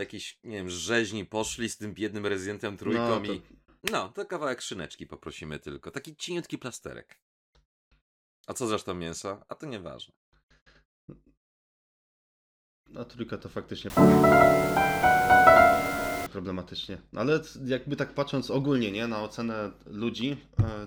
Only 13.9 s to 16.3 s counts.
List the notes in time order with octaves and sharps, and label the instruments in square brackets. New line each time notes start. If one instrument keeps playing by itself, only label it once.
[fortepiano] F#2 D3 F#3 A3 E5
E5
F5
E5
G5
F#5
F#5
E5
F5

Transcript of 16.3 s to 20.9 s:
problematycznie. Ale jakby tak patrząc ogólnie, nie, na ocenę ludzi, e,